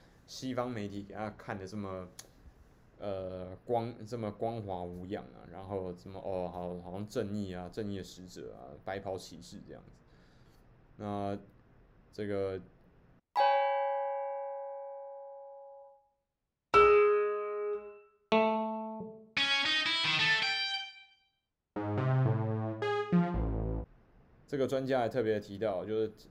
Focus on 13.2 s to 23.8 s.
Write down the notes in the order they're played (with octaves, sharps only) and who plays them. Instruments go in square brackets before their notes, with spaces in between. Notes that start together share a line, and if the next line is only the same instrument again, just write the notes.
[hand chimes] C#5 G5 G#5 B5
[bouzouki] G#3 [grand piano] E6
[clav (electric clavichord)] A3
[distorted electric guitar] C#4
D#4
E4
D#3
A3
G5
[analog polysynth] G#2
C3
A2
G#4
F3
A1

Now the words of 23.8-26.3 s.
这个专家还特别提到，就是